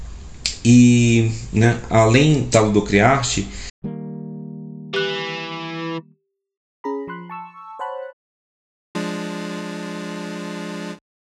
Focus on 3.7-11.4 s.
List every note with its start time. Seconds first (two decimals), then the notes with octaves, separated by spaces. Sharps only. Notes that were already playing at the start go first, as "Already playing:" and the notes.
3.84 D#3 G3 A#3
4.94 E3 G4 F#6
6.84 C#4 G#4 A#5 B5
7.07 F3 B5 C6 F#6
7.30 A5 C#6 E6
7.79 C5 C#5 F#5 A5 B5 F#6
8.95 F3 G#3 D4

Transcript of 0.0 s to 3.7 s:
E né, além da Ludocriarte,